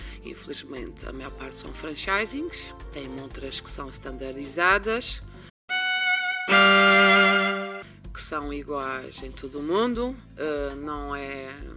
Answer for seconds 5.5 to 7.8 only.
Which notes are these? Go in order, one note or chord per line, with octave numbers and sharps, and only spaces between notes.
F#5
G3 F5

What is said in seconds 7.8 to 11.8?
que são iguais em todo o mundo, uh, não é